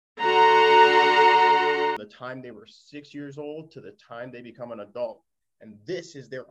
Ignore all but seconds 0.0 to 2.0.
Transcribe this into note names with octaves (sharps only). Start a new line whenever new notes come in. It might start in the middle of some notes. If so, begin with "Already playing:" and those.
D3 F#4 F#5 A#5 C6